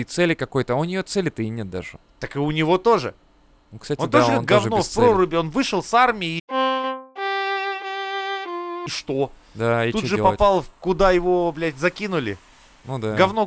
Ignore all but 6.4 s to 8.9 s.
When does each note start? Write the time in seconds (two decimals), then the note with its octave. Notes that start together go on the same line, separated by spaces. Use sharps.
6.51 C4
7.18 G4
7.84 G4
8.50 F4